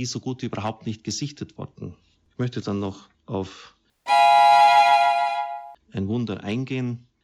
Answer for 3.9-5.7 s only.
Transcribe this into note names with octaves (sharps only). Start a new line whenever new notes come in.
F5 G#5 B5